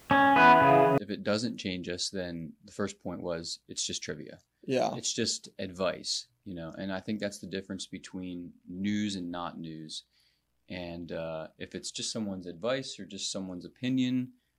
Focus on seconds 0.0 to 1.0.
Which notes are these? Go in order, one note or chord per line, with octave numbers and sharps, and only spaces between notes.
C#4
E3 B3 B4
C#3